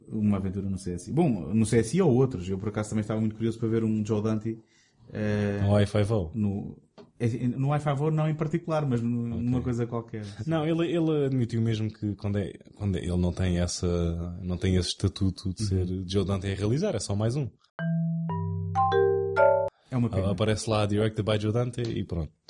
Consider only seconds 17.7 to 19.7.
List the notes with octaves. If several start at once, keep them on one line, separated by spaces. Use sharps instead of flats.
E3
G2
G5 C6
G4 A#4
C#5 D5 E5 A5 F6